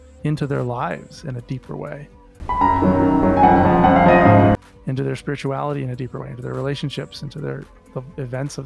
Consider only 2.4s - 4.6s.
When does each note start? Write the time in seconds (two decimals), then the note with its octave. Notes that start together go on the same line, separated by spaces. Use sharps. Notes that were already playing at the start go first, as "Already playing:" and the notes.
2.49 B5
2.61 F#2 A#5
2.82 D#3 F#3
3.02 F#2
3.23 D#3 F#3
3.37 G#5
3.43 F2 F#5
3.63 C#3 F3
3.84 F2 F#5
3.96 F5
4.04 C#3 F3 D#5
4.21 G#2 F5